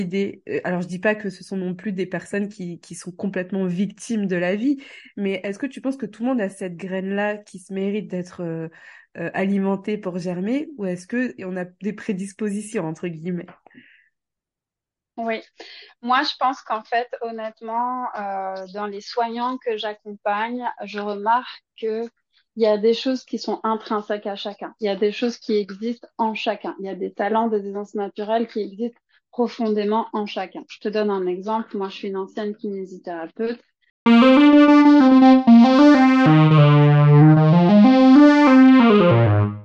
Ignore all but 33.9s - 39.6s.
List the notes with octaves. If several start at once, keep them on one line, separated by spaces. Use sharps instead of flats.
A#3
C4
D4
D4
D4
D4
C4
C4
C4
A#3
C4
D4
C4
D#3
D#3
D3
D#3
D#3
F3
G#3
C4
D4
C4
A#3
G#3
F3
A#2
G#2